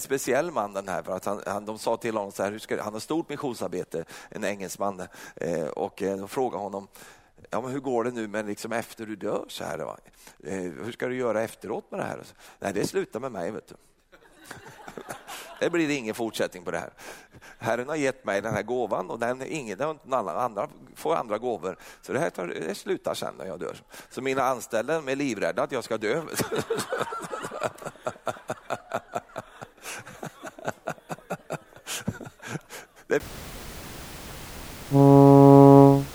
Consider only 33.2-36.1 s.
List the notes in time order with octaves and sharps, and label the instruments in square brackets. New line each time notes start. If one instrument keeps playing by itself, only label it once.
[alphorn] C#3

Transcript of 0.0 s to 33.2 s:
speciell man den här, för att han, han, de sa till honom så här, ska, han har stort missionsarbete, en engelsman, eh, och de frågade honom, ja, men hur går det nu men liksom efter du dör? Så här, va? Eh, hur ska du göra efteråt med det här? Nej, det slutar med mig. Vet du. Det blir ingen fortsättning på det här. Herren har gett mig den här gåvan och den, ingen, den andra får andra gåvor. Så det här tar, det slutar sen när jag dör. Så mina anställda är livrädda att jag ska dö. Det